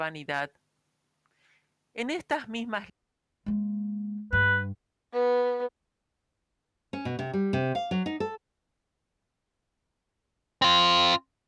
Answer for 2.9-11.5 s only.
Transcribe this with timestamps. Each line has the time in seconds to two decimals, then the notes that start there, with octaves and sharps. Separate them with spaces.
3.46 G#3 A#3
4.33 G2 B4
5.13 B3
6.93 C#4
7.05 B2
7.19 C3
7.33 G3
7.53 C3
7.75 F5
7.91 F#3
8.06 D#4
8.20 A4
10.62 C4 F4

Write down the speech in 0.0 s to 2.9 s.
vanidad. En estas mismas